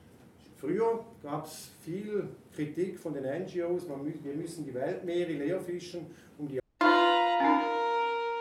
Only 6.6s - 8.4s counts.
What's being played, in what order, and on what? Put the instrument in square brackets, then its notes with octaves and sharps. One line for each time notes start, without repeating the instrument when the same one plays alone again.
[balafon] D#4 [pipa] F4 [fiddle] B4 A#5
[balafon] C#4 D#4 [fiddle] A#4